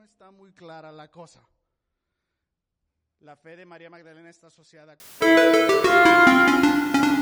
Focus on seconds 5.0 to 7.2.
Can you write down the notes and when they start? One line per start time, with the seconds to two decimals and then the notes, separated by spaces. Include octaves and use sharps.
5.22 E4 A4
5.37 B4
5.54 A4
5.69 G4
5.84 F4 F#4
6.05 E4
6.27 C4
6.48 C#4
6.63 D4
6.94 C#4
7.03 D4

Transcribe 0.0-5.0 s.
está muy clara la cosa. La fe de María Magdalena está asociada